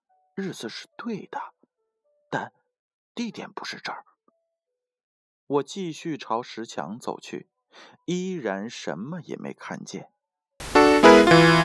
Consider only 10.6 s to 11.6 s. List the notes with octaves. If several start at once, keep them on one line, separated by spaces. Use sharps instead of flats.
D4 F#4 A4
G#3 B3 E4 G#4 A#4 B4
E3 F4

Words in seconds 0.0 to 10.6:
日子是对的，但地点不是这儿。”我继续朝石墙走去，依然什么也没看见。